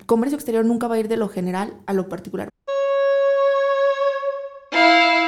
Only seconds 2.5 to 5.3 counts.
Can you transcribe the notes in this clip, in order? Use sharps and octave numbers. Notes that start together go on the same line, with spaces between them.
C#5
E4 F5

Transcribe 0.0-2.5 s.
Comercio exterior nunca va a ir de lo general a lo particular.